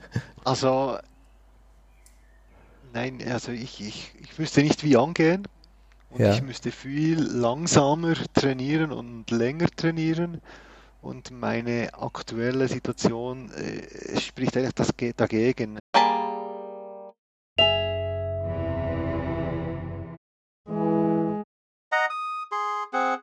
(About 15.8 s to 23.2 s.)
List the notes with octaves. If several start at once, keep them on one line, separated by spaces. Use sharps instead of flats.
G3 A#3 G#4 A5 B5
F#1 F#2 G#4 E5 F7
E2 C3 E3
E3 G#3
D#5 F#5 A#5
D#6
G#4 C6
C4 G#4 F#5